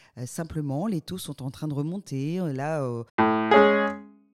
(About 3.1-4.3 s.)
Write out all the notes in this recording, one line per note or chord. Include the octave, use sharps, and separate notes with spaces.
A2
G#3 C#4 G#4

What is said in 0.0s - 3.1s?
Euh, simplement les taux sont en train de remonter. Là